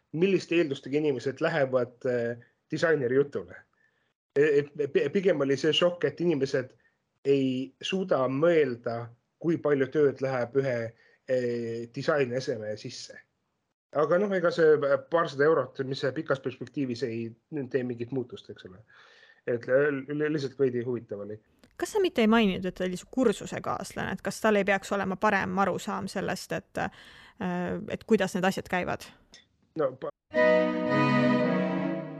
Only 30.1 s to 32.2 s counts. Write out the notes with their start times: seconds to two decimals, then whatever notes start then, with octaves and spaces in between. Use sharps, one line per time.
30.34 F#3 B3 D#4 B4 D#5
30.87 C#3 G#3 B3 D#4 B4 D#5
31.40 D#3 F#3 C#4 E4